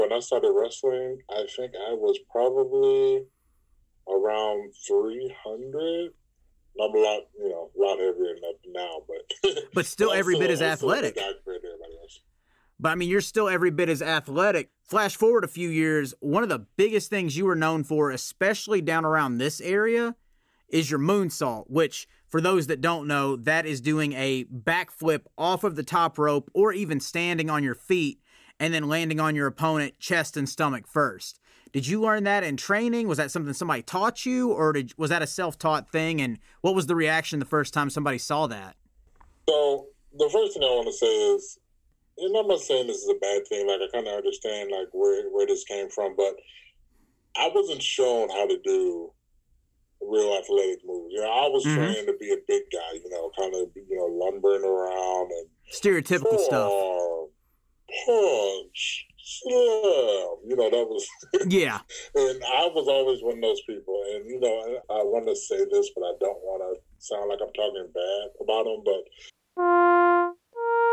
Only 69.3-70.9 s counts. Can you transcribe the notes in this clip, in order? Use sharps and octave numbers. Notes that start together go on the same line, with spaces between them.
F4
A#4